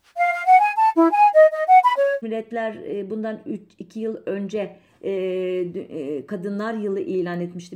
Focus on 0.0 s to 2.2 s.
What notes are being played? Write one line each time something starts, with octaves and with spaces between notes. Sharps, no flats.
F5
F5
F#5
G#5
A5
E4
G#5
D#5
D#5
F#5
B5
C#5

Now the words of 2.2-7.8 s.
Milletler e, bundan 2 yıl önce e, e, Kadınlar Yılı ilan etmişti